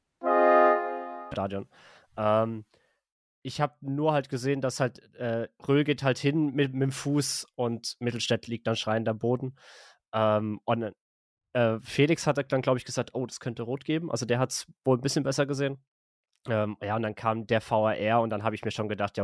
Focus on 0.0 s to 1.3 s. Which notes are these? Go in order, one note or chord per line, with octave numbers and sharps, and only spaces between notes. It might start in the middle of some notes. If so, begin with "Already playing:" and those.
C4 F4 G#4 D#5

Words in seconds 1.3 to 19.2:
Stadion. Ähm, ich habe nur halt gesehen, dass halt äh, Röhl geht halt hin mit, mit dem Fuß und Mittelstädt liegt dann schreiend am Boden. Ähm, und äh, Felix hat dann, glaube ich, gesagt, oh, das könnte rot geben. Also der hat es wohl ein bisschen besser gesehen. Ähm, ja, und dann kam der VAR und dann habe ich mir schon gedacht, ja,